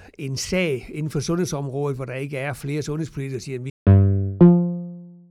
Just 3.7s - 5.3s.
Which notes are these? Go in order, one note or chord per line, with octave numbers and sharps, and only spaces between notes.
G2
F3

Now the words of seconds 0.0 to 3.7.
en sag inden for sundhedsområdet, hvor der ikke er flere sundhedspolitikere, der siger, at vi